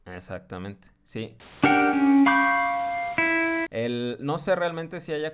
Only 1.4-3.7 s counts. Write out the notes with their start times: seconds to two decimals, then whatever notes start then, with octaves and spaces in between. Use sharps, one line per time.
1.64 D4 G4 A#4 F#5 G5
1.93 C#4
2.26 F5 B5 C#6 D6 G6
3.18 E4